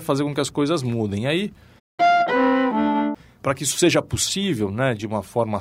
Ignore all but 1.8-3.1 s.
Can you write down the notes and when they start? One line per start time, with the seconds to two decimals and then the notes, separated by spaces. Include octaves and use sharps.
2.00 F5
2.30 C4 B4
2.74 A3 D4